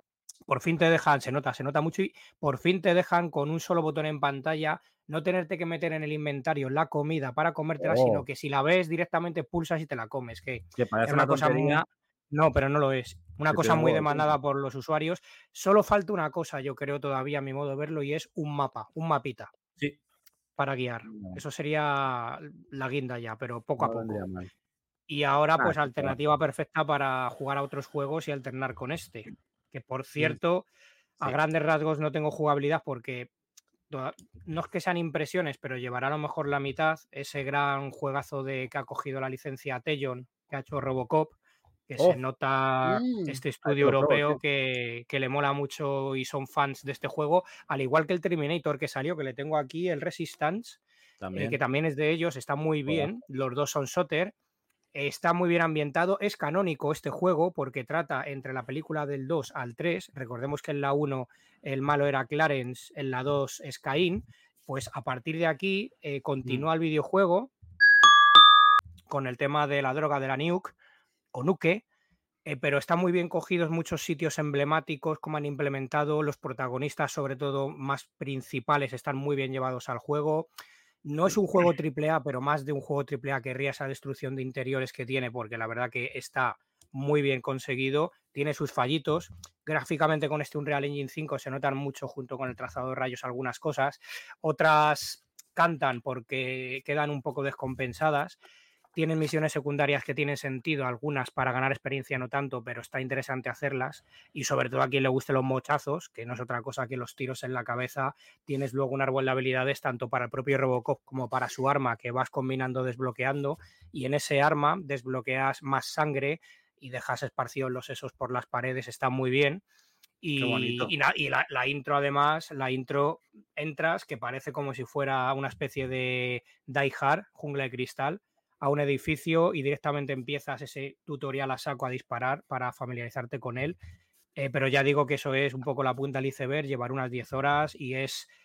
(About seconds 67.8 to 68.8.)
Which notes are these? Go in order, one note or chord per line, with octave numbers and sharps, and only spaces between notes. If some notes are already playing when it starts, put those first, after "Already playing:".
Already playing: G#6
D6
D#6